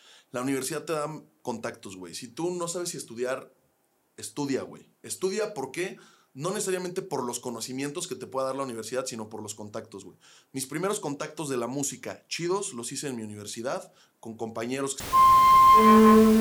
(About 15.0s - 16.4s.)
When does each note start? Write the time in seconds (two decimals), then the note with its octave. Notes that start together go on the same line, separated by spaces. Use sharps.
15.13 C6
15.76 A3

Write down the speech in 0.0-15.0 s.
la universidad te da contactos, güey. Si tú no sabes si estudiar, estudia, güey. Estudia porque no necesariamente por los conocimientos que te pueda dar la universidad, sino por los contactos, güey. Mis primeros contactos de la música chidos los hice en mi universidad, con compañeros que